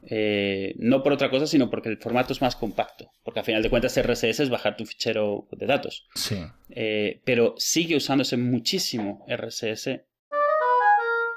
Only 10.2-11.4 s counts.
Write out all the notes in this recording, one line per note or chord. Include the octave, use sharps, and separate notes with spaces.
D5
D#5
B4
G#5
A#4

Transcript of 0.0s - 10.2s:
Eh, no por otra cosa, sino porque el formato es más compacto. Porque al final de cuentas RSS es bajar tu fichero de datos. Sí. Eh, pero sigue usándose muchísimo RSS,